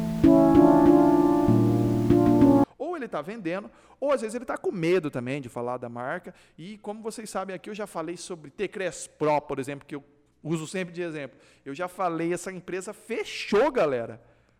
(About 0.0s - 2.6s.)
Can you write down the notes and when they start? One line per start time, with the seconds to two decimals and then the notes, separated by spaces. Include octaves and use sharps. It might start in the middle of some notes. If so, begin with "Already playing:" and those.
Already playing: E3 A3
0.24 C#4 E4
0.55 D4 F4
0.86 D4 F4
1.48 A#2 G3 A#3
2.10 D4 F4
2.26 A#3 D4
2.41 C#4